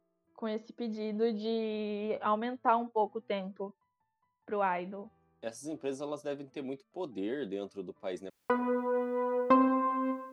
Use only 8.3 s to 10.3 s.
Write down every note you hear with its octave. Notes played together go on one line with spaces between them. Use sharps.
B3 B4
C4 C5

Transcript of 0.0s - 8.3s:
com esse pedido de aumentar um pouco o tempo pro idol. Essas empresas elas devem ter muito poder dentro do país, né?